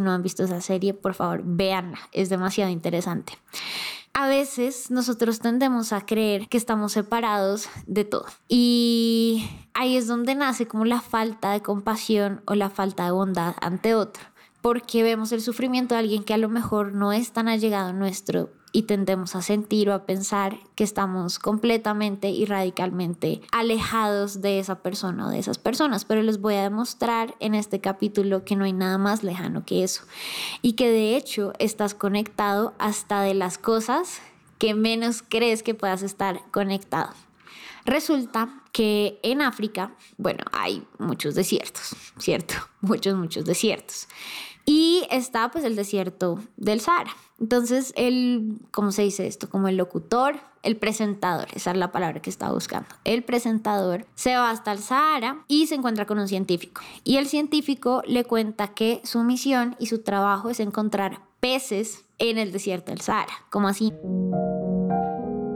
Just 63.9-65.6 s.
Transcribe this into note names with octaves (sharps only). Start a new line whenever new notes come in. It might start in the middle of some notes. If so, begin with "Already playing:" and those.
Already playing: D#3
F#3 A#3
D#3 D#5 F5
F#3 A#3
D#3 F5 G5
G#3 B3